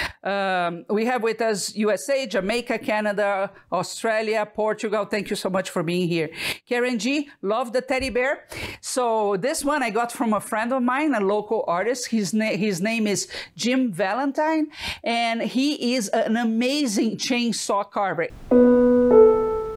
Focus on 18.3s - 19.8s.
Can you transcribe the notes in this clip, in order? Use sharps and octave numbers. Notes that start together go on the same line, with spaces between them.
B3
A4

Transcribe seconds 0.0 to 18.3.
Um, we have with us USA, Jamaica, Canada, Australia, Portugal. Thank you so much for being here. Karen G, love the teddy bear. So this one I got from a friend of mine, a local artist. His, na- his name is Jim Valentine, and he is an amazing chainsaw carver.